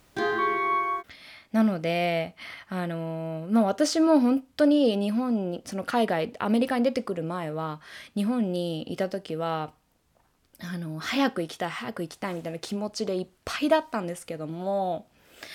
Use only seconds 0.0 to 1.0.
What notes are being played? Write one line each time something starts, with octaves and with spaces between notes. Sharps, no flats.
F4 G4 G#4
C#6